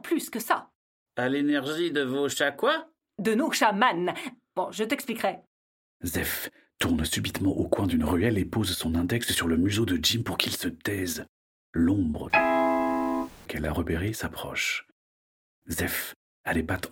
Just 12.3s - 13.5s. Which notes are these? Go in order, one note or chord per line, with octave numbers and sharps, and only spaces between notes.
C4 E4 G#4 E5 G#5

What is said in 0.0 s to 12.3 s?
plus que ça. À l'énergie de vos chats quoi? De nos chamans. Bon, je t'expliquerai. Zeph tourne subitement au coin d'une ruelle et pose son index sur le museau de Jim pour qu'il se taise. L'ombre